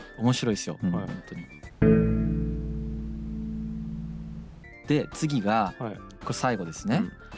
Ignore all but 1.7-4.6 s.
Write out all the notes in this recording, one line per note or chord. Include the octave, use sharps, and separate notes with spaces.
A#1 D3 E3 A3